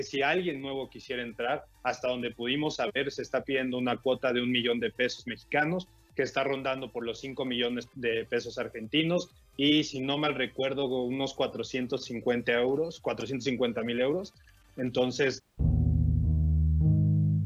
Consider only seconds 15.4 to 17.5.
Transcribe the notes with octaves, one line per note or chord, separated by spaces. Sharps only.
A1 D#2 B2
D#2
G#2 D#3